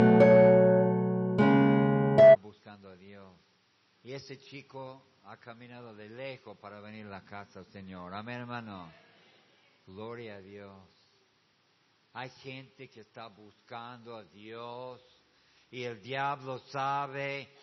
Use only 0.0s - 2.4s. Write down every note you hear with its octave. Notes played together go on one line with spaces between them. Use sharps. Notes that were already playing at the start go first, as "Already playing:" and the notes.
Already playing: B2 F#3 A3
C#5
D#2 C#3 G#3
E5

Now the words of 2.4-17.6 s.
buscando a Dios. Y ese chico ha caminado de lejos para venir a la casa Señor. Amén, hermano. Gloria a Dios. Hay gente que está buscando a Dios y el diablo sabe